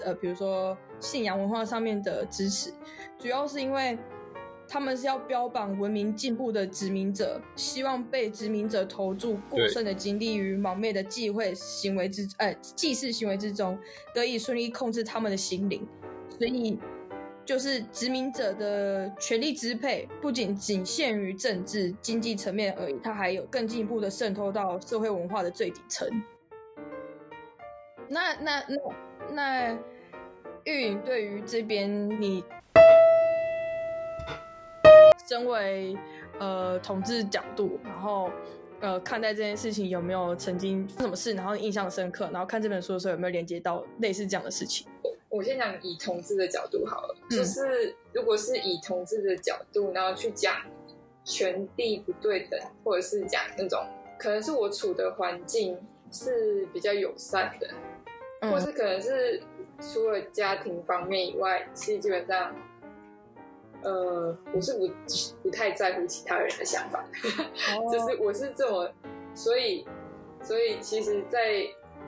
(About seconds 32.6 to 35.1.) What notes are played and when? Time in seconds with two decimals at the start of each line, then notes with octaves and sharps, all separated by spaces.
32.76 E5
34.85 D#5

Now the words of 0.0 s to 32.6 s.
呃，比如说信仰文化上面的支持，主要是因为他们是要标榜文明进步的殖民者，希望被殖民者投注过剩的精力与冒昧的忌讳行为之，呃，祭祀行为之中，得以顺利控制他们的心灵。所以，就是殖民者的权力支配不仅仅限于政治经济层面而已，它还有更进一步的渗透到社会文化的最底层。那那那那，玉颖对于这边，你